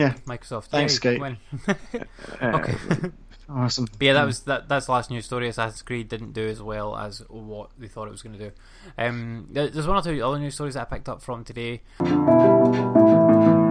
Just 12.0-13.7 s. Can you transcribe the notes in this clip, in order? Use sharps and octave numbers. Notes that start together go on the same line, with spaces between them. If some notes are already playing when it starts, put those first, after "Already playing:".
Already playing: F2 D3
D3
B2 E4
G3
B2
G3
A2 E4
E3
A2
E3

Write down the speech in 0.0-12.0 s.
Yeah. Microsoft. Thanks, Yay, Skype. Uh, okay. Awesome. But yeah, that was that. That's the last news story. Assassin's Creed didn't do as well as what they thought it was going to do. Um, there's one or two other news stories that I picked up from today.